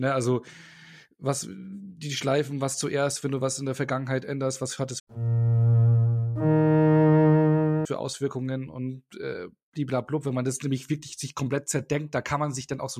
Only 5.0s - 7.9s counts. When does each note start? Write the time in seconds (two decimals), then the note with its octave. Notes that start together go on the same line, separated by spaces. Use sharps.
5.13 A#2
6.39 D#3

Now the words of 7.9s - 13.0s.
für Auswirkungen und äh, blablabla. Wenn man das nämlich wirklich sich komplett zerdenkt, da kann man sich dann auch so